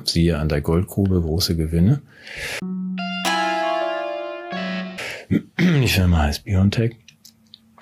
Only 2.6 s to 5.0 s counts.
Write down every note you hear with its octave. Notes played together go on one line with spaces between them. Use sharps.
F#3
F5
E4 F4 E5 G#5
C#6
D5
F#3 C#5 E5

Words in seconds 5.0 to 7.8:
Die Firma heißt BioNTech.